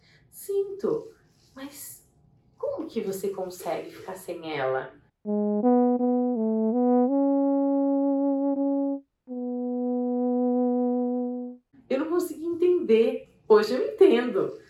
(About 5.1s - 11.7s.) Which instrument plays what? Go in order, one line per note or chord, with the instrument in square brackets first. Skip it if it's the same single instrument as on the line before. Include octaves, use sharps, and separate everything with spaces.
[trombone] G#3
B3
B3
A3
B3
C#4
C#4
B3